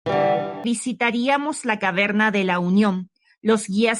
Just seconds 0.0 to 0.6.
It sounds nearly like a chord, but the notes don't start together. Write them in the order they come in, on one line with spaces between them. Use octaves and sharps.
E3 G3 D3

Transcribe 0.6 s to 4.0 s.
visitaríamos la caverna de la Unión, los guías